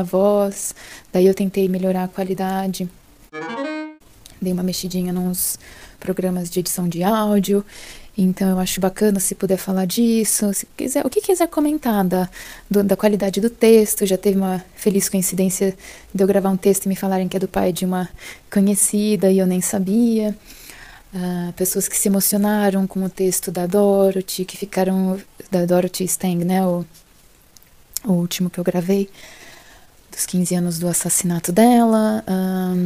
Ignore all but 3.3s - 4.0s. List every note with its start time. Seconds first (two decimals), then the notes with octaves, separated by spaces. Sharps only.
3.33 D#3
3.41 E3
3.48 A#3
3.56 C#4
3.63 D#4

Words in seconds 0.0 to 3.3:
voz. Daí eu tentei melhorar a qualidade.